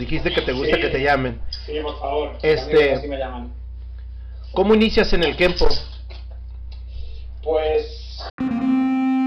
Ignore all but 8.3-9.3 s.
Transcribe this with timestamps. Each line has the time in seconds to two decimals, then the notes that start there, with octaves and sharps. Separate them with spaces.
8.40 C4
8.51 A#3
8.61 C4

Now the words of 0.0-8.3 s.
dijiste que te gusta Sí. que te llamen. Sí, por favor, Este- así me llaman. ¿Cómo inicias en el Kempo? Pues,